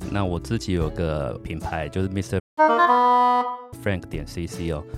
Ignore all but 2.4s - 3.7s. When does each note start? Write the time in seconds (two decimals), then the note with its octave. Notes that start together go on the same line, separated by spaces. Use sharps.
2.58 D#4
2.68 A#3
2.78 F4
2.88 B3